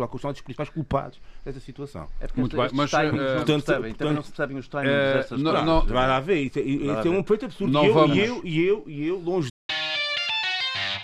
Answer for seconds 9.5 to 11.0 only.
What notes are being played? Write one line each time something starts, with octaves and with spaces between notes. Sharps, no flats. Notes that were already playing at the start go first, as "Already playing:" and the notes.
D#3
D5
F5
A5
F#4
C5
G2